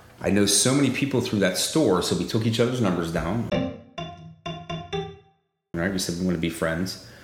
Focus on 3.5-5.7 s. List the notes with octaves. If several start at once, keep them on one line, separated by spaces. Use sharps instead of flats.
A#2 F3 C4 D5
F4
F4
F4
G4